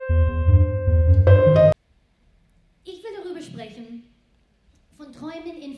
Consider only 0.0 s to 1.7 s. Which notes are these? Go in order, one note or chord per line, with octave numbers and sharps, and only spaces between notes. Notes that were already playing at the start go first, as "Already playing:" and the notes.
Already playing: C5
E2
E2
G2
E2
F#2
G2 C5
D#3
D#5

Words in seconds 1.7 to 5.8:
ich will darüber sprechen, von Träumen in